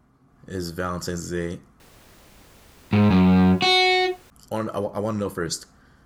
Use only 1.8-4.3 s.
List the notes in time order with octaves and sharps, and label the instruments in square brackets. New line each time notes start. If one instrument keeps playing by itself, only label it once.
[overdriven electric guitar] G#2
F#2
F#4